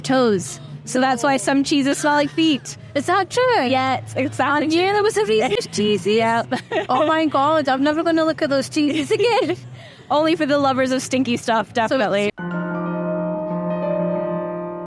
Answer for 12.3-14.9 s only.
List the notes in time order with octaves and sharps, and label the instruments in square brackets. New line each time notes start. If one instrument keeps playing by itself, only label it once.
[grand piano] F3 F#6
D#4 F6
F3 D6
F3 D#5
D#4
F3
F3
F3
D#4 D#5
F3 D5
F3
F3